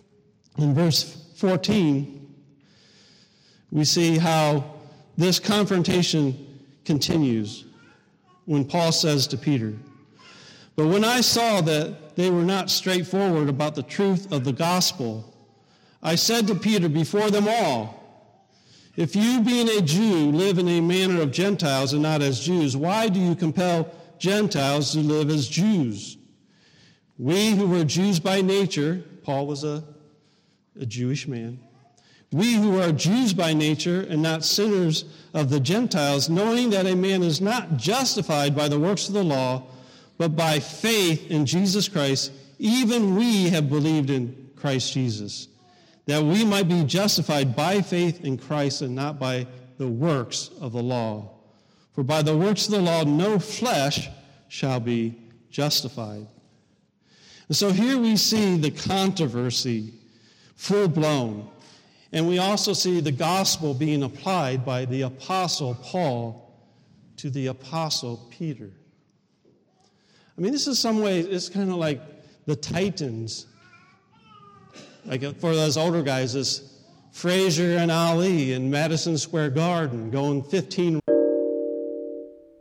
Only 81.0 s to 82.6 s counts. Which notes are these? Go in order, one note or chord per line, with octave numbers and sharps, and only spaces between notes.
D4 E4 F#4 A#4 C5 D5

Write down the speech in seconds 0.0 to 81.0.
in verse 14, we see how this confrontation continues when Paul says to Peter, But when I saw that they were not straightforward about the truth of the gospel, I said to Peter before them all, If you, being a Jew, live in a manner of Gentiles and not as Jews, why do you compel Gentiles to live as Jews? We who were Jews by nature, Paul was a a Jewish man. We who are Jews by nature and not sinners of the Gentiles, knowing that a man is not justified by the works of the law, but by faith in Jesus Christ, even we have believed in Christ Jesus, that we might be justified by faith in Christ and not by the works of the law. For by the works of the law, no flesh shall be justified. And so here we see the controversy full blown. And we also see the gospel being applied by the apostle Paul to the apostle Peter. I mean, this is some way, it's kind of like the Titans. Like for those older guys, it's Frazier and Ali in Madison Square Garden going 15